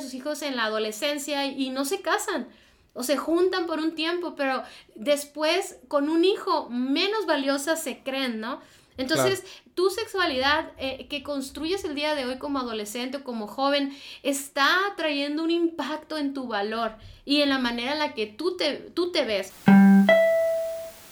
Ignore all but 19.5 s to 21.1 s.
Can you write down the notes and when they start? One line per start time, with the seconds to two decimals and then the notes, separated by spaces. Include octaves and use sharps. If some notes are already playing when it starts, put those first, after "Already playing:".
19.68 G3
20.09 E5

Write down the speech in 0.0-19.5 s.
sus hijos en la adolescencia y no se casan o se juntan por un tiempo, pero después con un hijo menos valiosa se creen, ¿no? Entonces, tu sexualidad eh, que construyes el día de hoy como adolescente o como joven está trayendo un impacto en tu valor y en la manera en la que tú te, tú te ves,